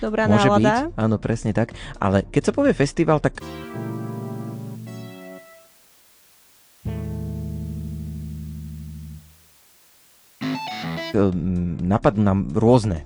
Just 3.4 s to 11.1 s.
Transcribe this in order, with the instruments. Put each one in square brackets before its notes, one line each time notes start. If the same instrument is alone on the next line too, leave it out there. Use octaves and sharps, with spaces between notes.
[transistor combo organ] D#2 C5 [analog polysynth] A#3 E4 G4
[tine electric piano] A#2 E3 A3 [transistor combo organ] C#3 G3
[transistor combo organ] F#3 C#4 [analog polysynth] E5
[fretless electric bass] D#2 A2 G#3 A3
[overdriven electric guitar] D#3 C4
A5
A2 F#5
E2
E4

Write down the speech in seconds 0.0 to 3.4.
dobrá Môže nálada. byť, áno, presne tak. Ale keď sa povie festival, tak